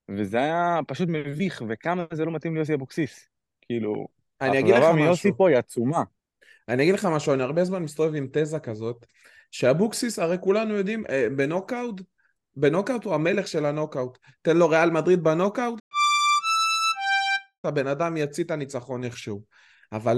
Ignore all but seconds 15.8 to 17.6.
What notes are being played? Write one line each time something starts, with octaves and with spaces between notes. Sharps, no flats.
D6
E6
G5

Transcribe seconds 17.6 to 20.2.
הבן אדם יציא את הניצחון איכשהו. אבל